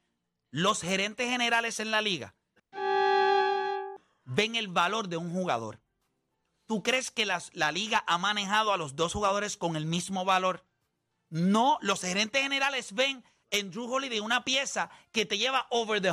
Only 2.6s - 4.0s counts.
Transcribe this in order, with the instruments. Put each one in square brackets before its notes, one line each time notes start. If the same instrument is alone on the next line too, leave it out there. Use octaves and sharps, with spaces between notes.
[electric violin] G4 G#5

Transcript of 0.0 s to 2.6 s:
Los gerentes generales en la liga